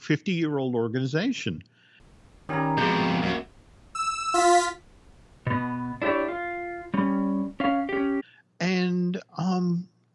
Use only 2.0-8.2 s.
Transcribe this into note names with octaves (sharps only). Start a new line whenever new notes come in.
D#3 G3 C#4 G#5 A#5
F2 B2 G#3 G6
F#2 F#3 A#3
E6
F4 B6
B2 B3
D4 E4 G4 A#4 C#5
F4
G3 C#4
C#4 F5
C#4 G4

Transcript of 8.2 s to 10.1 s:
And um,